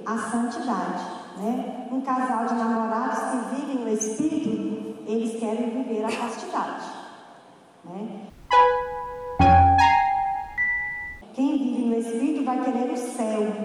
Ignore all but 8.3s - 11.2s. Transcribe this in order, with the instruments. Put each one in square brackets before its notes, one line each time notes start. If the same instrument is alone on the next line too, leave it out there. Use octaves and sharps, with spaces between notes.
[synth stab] B4 G#5 B5
[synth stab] F2 C#4 G#5 [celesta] G5
[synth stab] G#5 A#5 C7
[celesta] B6